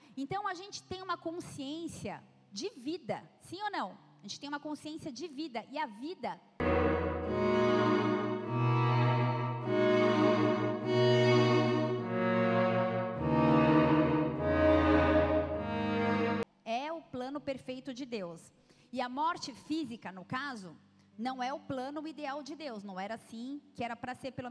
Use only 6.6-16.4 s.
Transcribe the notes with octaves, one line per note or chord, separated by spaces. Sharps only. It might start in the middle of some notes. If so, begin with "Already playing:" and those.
Already playing: E2 D#3 F#3 B3
A#2 G#3 D#4 F#4
B2 A#3 E4
A#2 G#3 D#4 F#4
B2 A#3 D#4 F#4
A#2 F#3 A#3
D#2 C#3 E3 A#3 D#4
E2 C#3 G#3 D#4
G#2 D#3 A#3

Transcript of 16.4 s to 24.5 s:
é o plano perfeito de Deus. E a morte física, no caso, não é o plano ideal de Deus, não era assim que era para ser, pelo